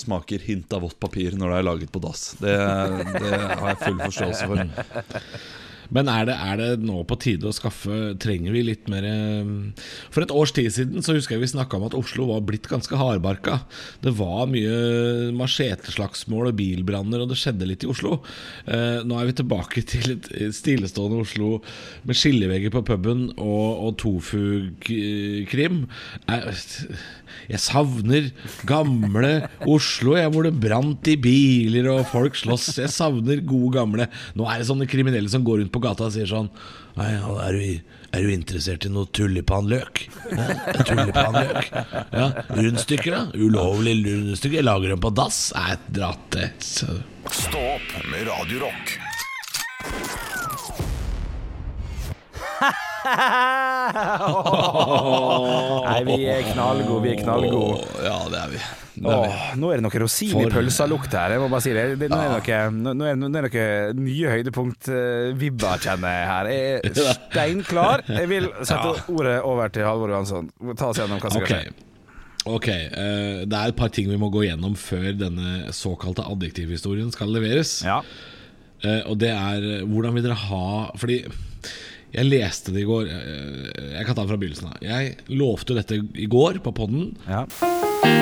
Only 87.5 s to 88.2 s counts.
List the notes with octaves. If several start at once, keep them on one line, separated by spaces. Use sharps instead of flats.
F4
G#4
D#3 A#3 F4 G4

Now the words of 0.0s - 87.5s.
smaker hint av vått papir når det er laget på dass. Det, det har jeg full forståelse for. Men er det, er det nå på tide å skaffe Trenger vi litt mer eh, For et års tid siden så husker jeg vi snakka om at Oslo var blitt ganske hardbarka. Det var mye macheteslagsmål og bilbranner, og det skjedde litt i Oslo. Eh, nå er vi tilbake til et stillestående Oslo med skillevegger på puben og, og tofu-krim. Jeg, jeg savner gamle Oslo, jeg, hvor det brant i biler og folk slåss. Jeg savner gode gamle Nå er det sånne kriminelle som går rundt på gata og sier sånn Nei, er, du, er du interessert i noe tulipanløk? Ja, tulipanløk. Ja, rundstykker, da? Ulovlig rundstykke? Lager dem på dass. Nei, dra til så- Stå opp med Radio Rock. Nei, vi er knallgode, vi er knallgode. Ja, det er vi. Åh, nå er det noe rosin i For- pølsa-lukt her, jeg må bare si det. det nå, er det noe, nå, er det, nå er det noe nye høydepunkt-vibber, kjenner jeg her. Jeg er steinklar. Jeg vil sette ordet over til Halvor Johansson. Ta oss gjennom hva som Ok, skal. Ok, uh, Det er et par ting vi må gå gjennom før denne såkalte adjektivhistorien skal leveres. Ja. Uh, og det er eh, hvordan vil dere ha Fordi jeg leste det i går. Jeg kan ta det fra begynnelsen av. Jeg lovte dette i går på podden, Ja.